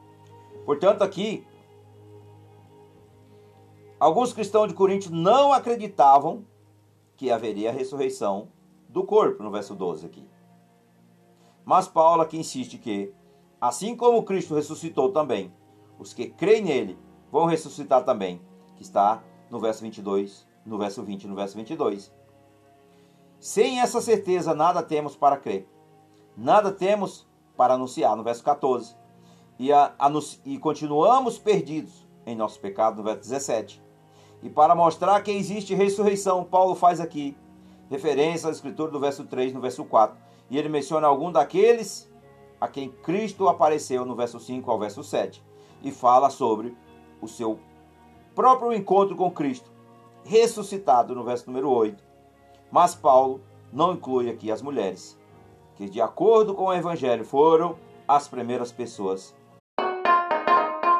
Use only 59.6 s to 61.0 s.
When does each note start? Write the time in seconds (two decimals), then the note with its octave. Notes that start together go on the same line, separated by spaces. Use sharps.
59.78 F#4
60.05 F4
60.31 D#4
60.47 F4
60.57 D#4
60.83 F4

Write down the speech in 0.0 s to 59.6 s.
Portanto, aqui, alguns cristãos de Corinto não acreditavam que haveria a ressurreição do corpo, no verso 12 aqui. Mas Paulo aqui insiste que, assim como Cristo ressuscitou também, os que creem nele vão ressuscitar também, que está no verso 22, no verso 20 e no verso 22. Sem essa certeza, nada temos para crer. Nada temos para anunciar, no verso 14. E, a, e continuamos perdidos em nosso pecado, no verso 17. E para mostrar que existe ressurreição, Paulo faz aqui referência à escritura do verso 3, no verso 4. E ele menciona algum daqueles a quem Cristo apareceu no verso 5 ao verso 7. E fala sobre o seu próprio encontro com Cristo, ressuscitado no verso número 8. Mas Paulo não inclui aqui as mulheres, que de acordo com o evangelho foram as primeiras pessoas